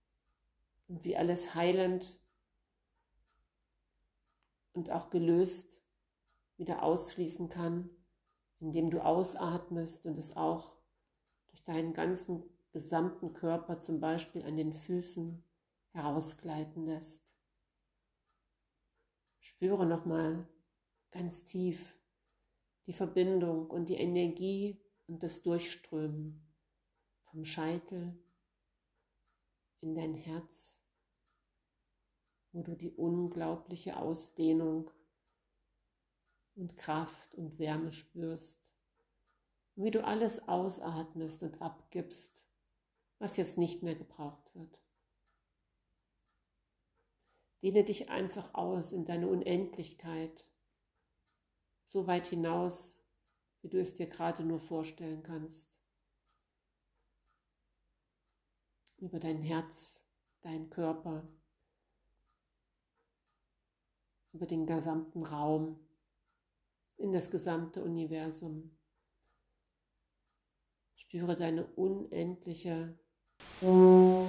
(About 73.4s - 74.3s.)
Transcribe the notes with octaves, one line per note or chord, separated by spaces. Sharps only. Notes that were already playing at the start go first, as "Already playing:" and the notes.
F#3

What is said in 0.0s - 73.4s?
und wie alles heilend und auch gelöst wieder ausfließen kann, indem du ausatmest und es auch durch deinen ganzen gesamten Körper, zum Beispiel an den Füßen, herausgleiten lässt. Spüre nochmal ganz tief, die Verbindung und die Energie und das Durchströmen vom Scheitel in dein Herz, wo du die unglaubliche Ausdehnung und Kraft und Wärme spürst, wie du alles ausatmest und abgibst, was jetzt nicht mehr gebraucht wird. Dehne dich einfach aus in deine Unendlichkeit so weit hinaus, wie du es dir gerade nur vorstellen kannst. Über dein Herz, dein Körper, über den gesamten Raum, in das gesamte Universum. Spüre deine unendliche